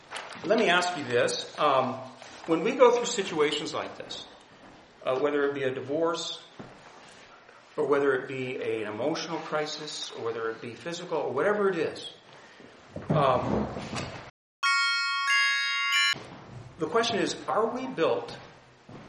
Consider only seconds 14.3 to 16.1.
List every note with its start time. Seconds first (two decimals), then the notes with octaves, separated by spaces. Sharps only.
14.63 C#6 F6 A#6 C#7
15.27 G#6 C7 F7
15.92 A6 D7 F#7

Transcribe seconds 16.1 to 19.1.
the question is, are we built?